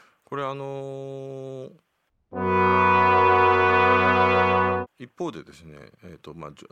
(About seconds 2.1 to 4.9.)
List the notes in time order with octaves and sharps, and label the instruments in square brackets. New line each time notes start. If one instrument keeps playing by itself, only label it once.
[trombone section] F#2 B3